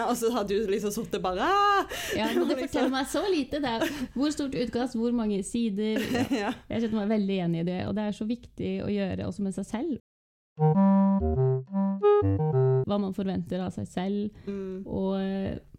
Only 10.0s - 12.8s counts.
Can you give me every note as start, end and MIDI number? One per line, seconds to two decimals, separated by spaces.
10.60 10.72 51
10.75 11.19 55
11.20 11.34 39
11.35 11.57 48
11.70 11.95 55
12.03 12.19 68
12.22 12.37 43
12.38 12.48 51
12.53 12.81 48